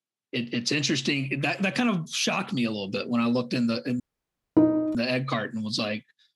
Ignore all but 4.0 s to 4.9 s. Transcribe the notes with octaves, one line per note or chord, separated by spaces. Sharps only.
D#4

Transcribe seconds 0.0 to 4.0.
it, it's interesting. That that kind of shocked me a little bit when I looked in the in